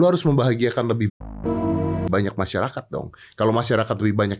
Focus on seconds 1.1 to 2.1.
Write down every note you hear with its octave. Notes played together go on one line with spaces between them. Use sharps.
G#1
F#2 D#3 A#3 E4
G#1
E4